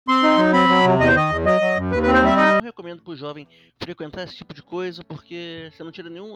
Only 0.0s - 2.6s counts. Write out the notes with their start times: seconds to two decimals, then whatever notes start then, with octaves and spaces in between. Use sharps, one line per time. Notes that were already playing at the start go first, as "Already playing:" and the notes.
0.08 C4 C6
0.23 D#4
0.38 F#3
0.53 C4 B5
0.69 F#3
0.85 C3
0.99 E2 D#5
1.08 C5
1.14 D#3 D#5
1.30 E2
1.45 F#3 D#5
1.61 F#3
1.76 F#2
1.91 D#2 B4
2.03 B4
2.06 C4
2.14 C5
2.22 G3 E5
2.37 D#4 D#5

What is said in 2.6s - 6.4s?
recomendo pro jovem frequentar esse tipo de coisa, porque você não tira nenhum,